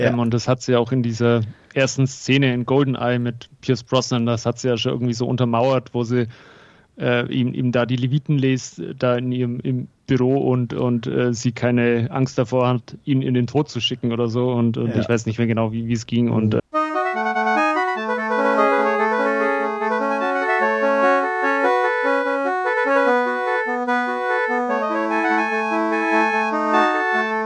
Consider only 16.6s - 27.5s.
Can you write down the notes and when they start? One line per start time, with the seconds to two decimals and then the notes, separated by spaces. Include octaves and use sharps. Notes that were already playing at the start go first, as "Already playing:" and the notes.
16.74 D#4 D#5
16.94 F#4 D#5
17.05 E5
17.15 A3 F#5
17.25 F#5
17.35 A3 F#5
17.45 F#5
17.56 D#4 G#5
17.75 F#4 B5
17.87 B5
17.96 A3 A5
18.08 B4
18.17 A3 A4
18.30 B4
18.38 C#4
18.44 B4
18.57 G#4 D#5
18.71 B4
18.78 A3
18.85 C#5
18.98 A3 A4
19.11 B4
19.19 C#4
19.25 A4
19.40 G#4
19.59 A3
19.80 A3 A4
19.90 B4
20.00 C#4
20.10 G#5
20.20 F#4 A5
20.34 F#5
20.41 A4
20.48 E5
20.61 A3 C#5
20.82 C#4
21.02 F#4
21.23 A4
21.43 C#4 C#5
21.63 F#4 B4
21.84 A4
22.04 C#4
22.25 C#4
22.45 F#4
22.65 A4 B4
22.76 B4
22.86 C#4 C#5
22.96 B4
23.06 B3
23.26 F#4
23.46 A4
23.67 B3
23.87 B3 B4
24.08 F#4
24.29 A4
24.49 B3
24.69 A3 C#5
24.81 D#5
24.90 E4 C#5
25.10 A4 G#5
25.24 F#5
25.30 A3
25.37 G#5
25.51 A3
25.71 E4
25.91 A4 G#5
26.12 A3
26.33 A3
26.52 D#4
26.73 F#4 A5
26.94 A4
27.14 A3